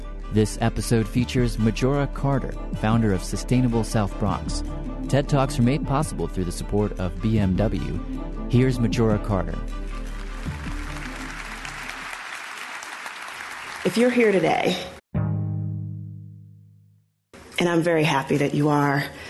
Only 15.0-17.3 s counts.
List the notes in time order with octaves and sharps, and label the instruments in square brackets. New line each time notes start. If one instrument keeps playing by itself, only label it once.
[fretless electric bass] G#2 D#3 G3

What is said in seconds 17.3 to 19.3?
and I'm very happy that you are,